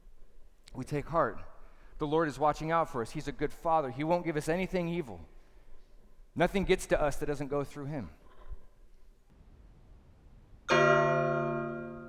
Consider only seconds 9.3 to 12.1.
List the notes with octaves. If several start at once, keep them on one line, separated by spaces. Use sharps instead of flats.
D3 A#3 F4 C5 D#6 F6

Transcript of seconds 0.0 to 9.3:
We take heart. The Lord is watching out for us. He's a good father. He won't give us anything evil. Nothing gets to us that doesn't go through Him.